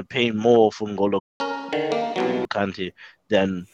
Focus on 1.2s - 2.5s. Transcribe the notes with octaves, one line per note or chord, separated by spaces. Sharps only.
C#4 A#4
D3 D#3
A#3
C2 B2 F#3